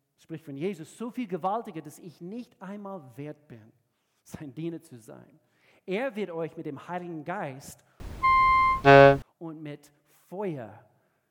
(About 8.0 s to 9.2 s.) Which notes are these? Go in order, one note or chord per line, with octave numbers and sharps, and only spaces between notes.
C6
C#3 C#5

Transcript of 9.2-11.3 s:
und mit Feuer